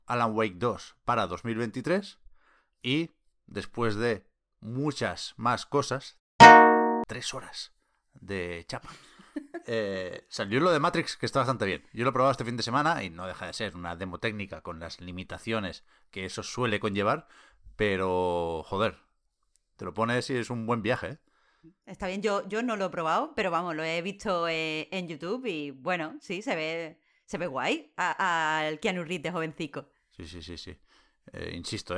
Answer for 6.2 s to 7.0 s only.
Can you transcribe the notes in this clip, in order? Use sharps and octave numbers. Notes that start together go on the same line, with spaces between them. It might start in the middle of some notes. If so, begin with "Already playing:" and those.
A#3 D#4 F#4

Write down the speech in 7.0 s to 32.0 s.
tres horas de chapa, eh, salió lo de Matrix que está bastante bien. Yo lo he probado este fin de semana y no deja de ser una demo técnica con las limitaciones que eso suele conllevar, pero joder, te lo pones y es un buen viaje. ¿eh? Está bien, yo, yo no lo he probado, pero vamos, lo he visto eh, en YouTube y bueno, sí, se ve, se ve guay al Keanu Reeves de jovencico. Sí, sí, sí, sí. Eh, insisto,